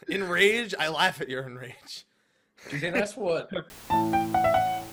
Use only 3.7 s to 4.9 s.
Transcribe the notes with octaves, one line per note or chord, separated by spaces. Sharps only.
A2 E3 A5
G5
F#5
E5
F#5